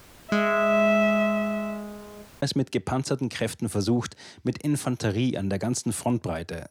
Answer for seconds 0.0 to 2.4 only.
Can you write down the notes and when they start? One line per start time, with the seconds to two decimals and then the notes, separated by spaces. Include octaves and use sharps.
0.32 G#3 E5